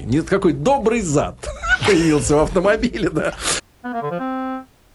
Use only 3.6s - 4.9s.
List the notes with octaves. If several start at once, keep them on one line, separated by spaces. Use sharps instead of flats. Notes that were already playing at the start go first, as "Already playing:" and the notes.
B3
A#3
D3
F3
C4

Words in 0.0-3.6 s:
Не такой добрый зад появился в автомобиле, да.